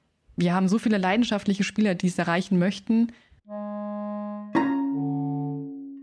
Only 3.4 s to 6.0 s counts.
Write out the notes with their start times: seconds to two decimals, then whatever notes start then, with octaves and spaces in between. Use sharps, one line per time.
3.47 G#3
4.55 C#4 F4 A#5
4.92 D3